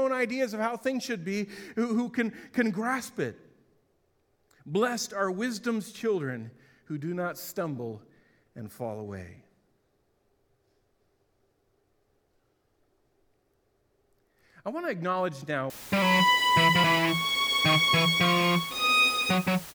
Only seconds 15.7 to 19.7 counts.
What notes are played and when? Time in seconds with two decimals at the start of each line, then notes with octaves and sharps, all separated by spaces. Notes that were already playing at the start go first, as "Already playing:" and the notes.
15.93 G3
16.02 F#3 B5
16.57 E3
16.75 F3
16.84 E3
17.12 C#6
17.65 D#3
17.94 E3
18.21 F3
18.75 D#6
19.30 F#3
19.47 F#3